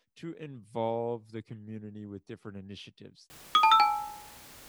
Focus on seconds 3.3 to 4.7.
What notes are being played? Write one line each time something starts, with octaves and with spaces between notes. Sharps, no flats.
D#6
A5
E6
G#5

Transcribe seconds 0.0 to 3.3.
to involve the community with different initiatives.